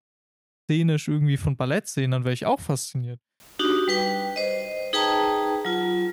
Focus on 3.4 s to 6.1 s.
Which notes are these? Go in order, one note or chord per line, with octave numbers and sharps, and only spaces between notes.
D4 D#4 F#4 G4
G3 B4 G5
C5 D#5
D#4 G#4 B4 G5 A5 A#5
F#3 F4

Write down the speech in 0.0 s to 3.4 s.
szenisch irgendwie von Ballett sehen, dann wäre ich auch fasziniert.